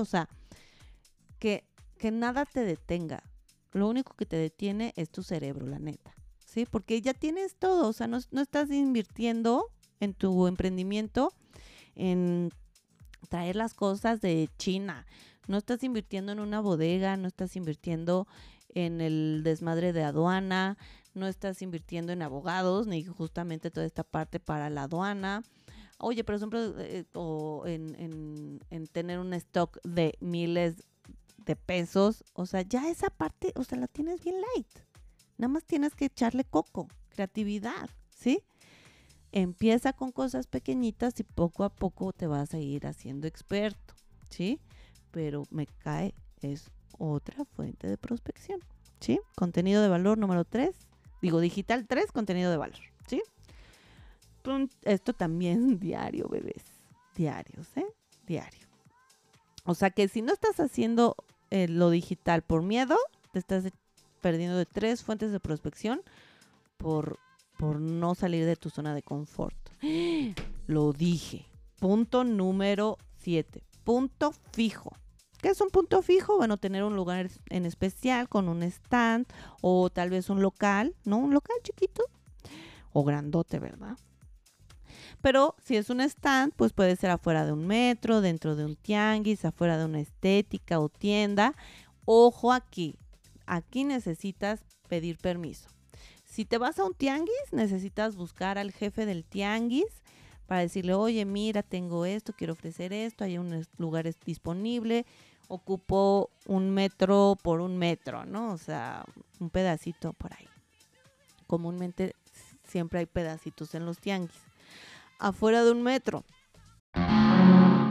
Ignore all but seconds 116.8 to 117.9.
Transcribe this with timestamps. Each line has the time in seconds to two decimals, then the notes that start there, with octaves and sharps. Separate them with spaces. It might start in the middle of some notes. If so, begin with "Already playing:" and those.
116.96 F2 F3
117.08 C#3 F3 A3
117.30 F#3